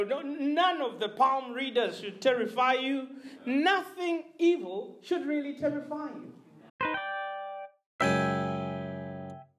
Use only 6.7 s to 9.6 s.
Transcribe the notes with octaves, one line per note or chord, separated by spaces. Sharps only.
D#4 B4 C5
D5 G5
C#2 F#2 G#3 E5 G5 G#5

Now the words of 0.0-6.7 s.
No, none of the palm readers should terrify you. Nothing evil should really terrify you.